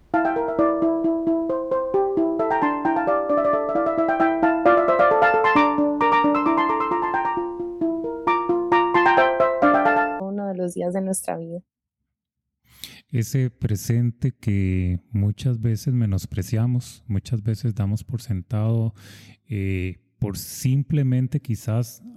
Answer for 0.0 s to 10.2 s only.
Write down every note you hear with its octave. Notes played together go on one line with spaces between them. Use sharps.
E4 F5 A5
E5 G5
A#4
E5
E4 D5
E4
E4
E4
C5
C5
G4
E4
A4 E5
G5 A#5
D4 A5 C6
E4 G5 A#5
F5 A5
G4 D5 F5
D4 D5
E5
D5
A4 E5
E5
E4 D5 F5
E5
E4 E5
E5 G5
E4 E5 G5
E4 F5 A5
F4 D5 F5
E5
C5 E5
D5 F5
A4
F5 A5
A4
A5 C6
D4 A#5 D6
D4
A#4 A#5 D6
A#5 D6
D4
C6 E6
E4 A#5 D6
A5 C6
A4 A#5 D6
C6 E6
F4 A#5 D6
A5 C6
F4 G5 A#5
A#5 D6
F4
F4
E4
A#4
F4 A#5 D6
F4
F4 A#5 D6
F4 A5 C6
G5 A#5
C5 E5 G5
C5 E5
D4 D5 F5
E5 G5
A4 F5 A5
F5 A5